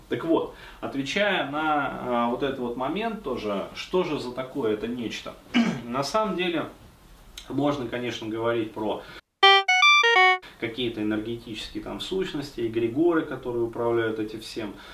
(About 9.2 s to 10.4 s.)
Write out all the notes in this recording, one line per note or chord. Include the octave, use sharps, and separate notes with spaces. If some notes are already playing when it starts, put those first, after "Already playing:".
G4
F#5
D6
A#4
F#4